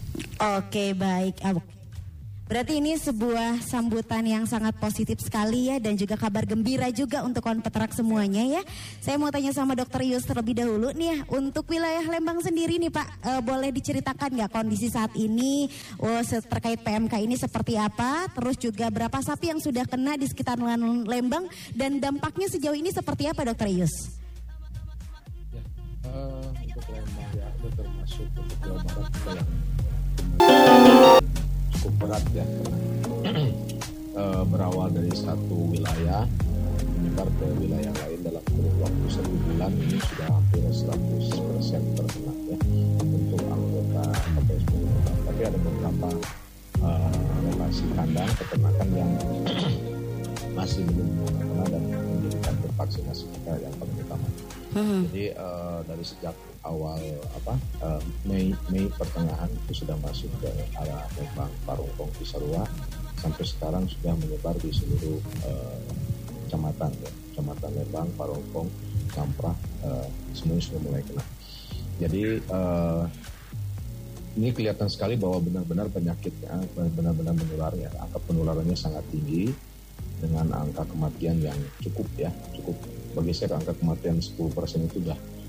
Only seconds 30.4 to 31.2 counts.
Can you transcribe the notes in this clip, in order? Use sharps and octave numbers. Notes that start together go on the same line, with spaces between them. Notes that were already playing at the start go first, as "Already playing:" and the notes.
Already playing: F4 G4 A5
C4 D4
B3 C#4
A#3 C4
A#5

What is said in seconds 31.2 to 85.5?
cukup berat ya. Eh, berawal dari satu wilayah menyebar ke wilayah lain dalam kurun waktu satu bulan ini sudah hampir 100% terkena ya untuk anggota KPS. Tapi ada beberapa eh, lokasi kandang peternakan yang masih belum kena dan menjadikan vaksinasi kita yang paling utama. Jadi eh, dari sejak awal apa eh, Mei Mei pertengahan itu sudah masuk ke arah Lembang, Parungkong, Cisarua sampai sekarang sudah menyebar di seluruh eh, kecamatan ya, kecamatan Lembang, Parungkong, Samprak eh, semuanya sudah mulai kena. Jadi eh, ini kelihatan sekali bahwa benar-benar penyakitnya benar-benar menular ya. Angka penularannya sangat tinggi dengan angka kematian yang cukup ya, cukup bagi saya angka kematian 10% itu sudah